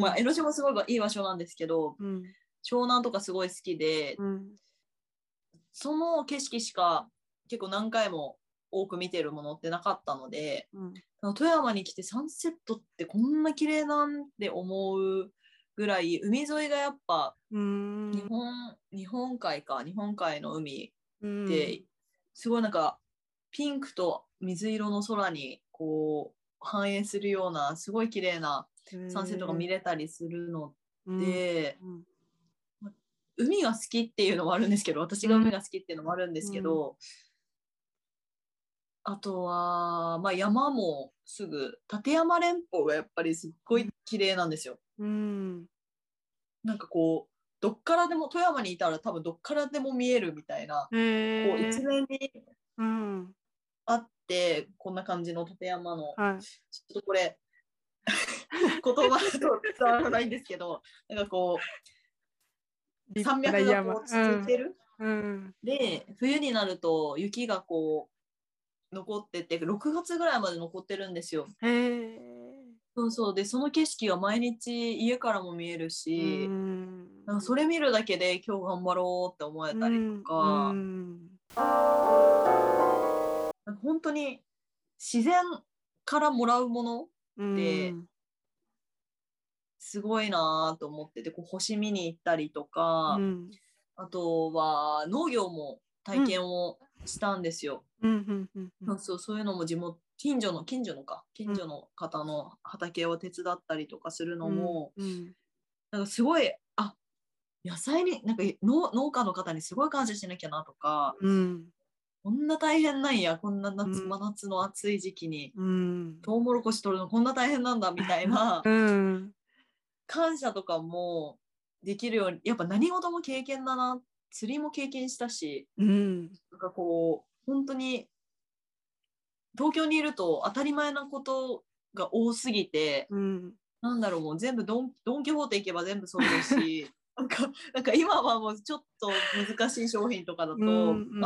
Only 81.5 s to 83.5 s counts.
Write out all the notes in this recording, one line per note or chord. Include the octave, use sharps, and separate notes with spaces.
A#3 C4 D4
G3 A3
B2 F3 B3 A4
D#3 A#4 B5 C6
B4 C#5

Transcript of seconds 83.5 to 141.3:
なん。か本当に自然からもらうものうん。ですごいなと思ってて、こう星見に行ったりとか、うん。あとは農業も体験をしたんですよ。そう、そういうのも地元、近所の、近所のか、近所の方の畑を手伝ったりとかするのも、うんなんかすごい、あ、野菜に、なんか農農家の方にすごい感謝しなきゃなとか、うん。こんな大変なんや、こんな夏、うん真夏の暑い時期に、うん。トウモロコシ取るのこんな大変なんだみたいなうん。感謝とかもできるように、やっぱ何事も経験だな、釣りも経験したし、うん。なんかこう、本当に、東京にいると当たり前なことが多すぎて、うんなんだろう、もう全部ドン、ドンキホーテ行けば全部そうだし、 なんか、なんか今はもうちょっと難しい商品とかだと、うんうん。